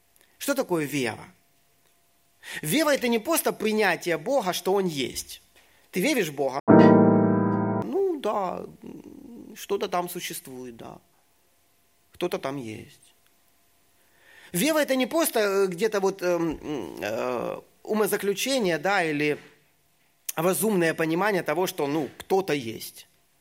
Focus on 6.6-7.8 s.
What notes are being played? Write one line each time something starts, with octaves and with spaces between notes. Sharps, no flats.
A2 E3 G3 A#3 D#4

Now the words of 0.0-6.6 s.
Что такое вера? Вера– это не просто принятие Бога, что Он есть. Ты веришь в Бога?